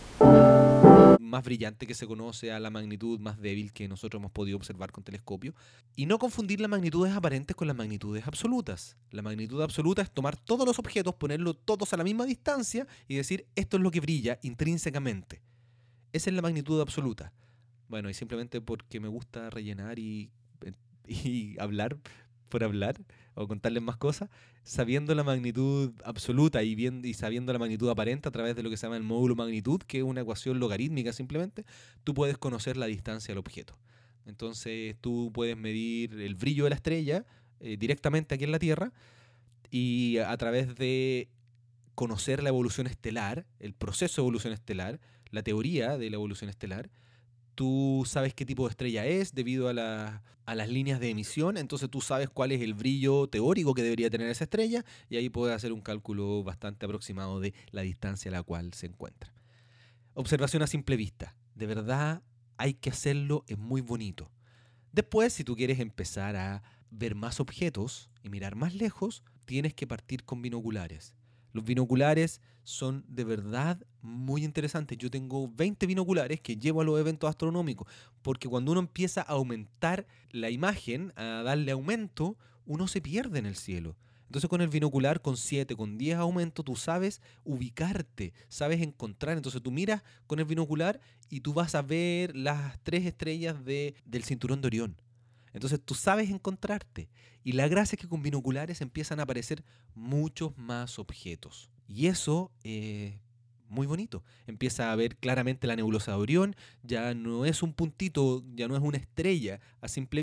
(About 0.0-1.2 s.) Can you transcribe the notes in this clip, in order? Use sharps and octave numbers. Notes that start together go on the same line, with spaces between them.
C3 A3 D4 A4
E3 G3 C4 A4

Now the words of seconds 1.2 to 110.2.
más brillante que se conoce a la magnitud más débil que nosotros hemos podido observar con telescopio. Y no confundir las magnitudes aparentes con las magnitudes absolutas. La magnitud absoluta es tomar todos los objetos, ponerlos todos a la misma distancia y decir esto es lo que brilla intrínsecamente. Esa es la magnitud absoluta. Bueno, y simplemente porque me gusta rellenar y, y hablar, por hablar o contarles más cosas, sabiendo la magnitud absoluta y, y sabiendo la magnitud aparente a través de lo que se llama el módulo magnitud, que es una ecuación logarítmica simplemente, tú puedes conocer la distancia del objeto. Entonces tú puedes medir el brillo de la estrella eh, directamente aquí en la Tierra y a través de conocer la evolución estelar, el proceso de evolución estelar, la teoría de la evolución estelar, tú sabes qué tipo de estrella es debido a, las líneas de emisión, entonces tú sabes cuál es el brillo teórico que debería tener esa estrella y ahí puedes hacer un cálculo bastante aproximado de la distancia a la cual se encuentra. Observación a simple vista. De verdad hay que hacerlo, es muy bonito. Después, si tú quieres empezar a ver más objetos y mirar más lejos, tienes que partir con binoculares. Los binoculares son de verdad muy interesantes. Yo tengo 20 binoculares que llevo a los eventos astronómicos, porque cuando uno empieza a aumentar la imagen, a darle aumento, uno se pierde en el cielo. Entonces con el binocular, con 7, con 10 aumentos, tú sabes ubicarte, sabes encontrar. Entonces tú miras con el binocular y tú vas a ver las tres estrellas de, del cinturón de Orión. Entonces tú sabes encontrarte. Y la gracia es que con binoculares empiezan a aparecer muchos más objetos. Y eso es muy bonito. Empieza a ver claramente la nebulosa de Orión. Ya no es un puntito, ya no es una estrella a simple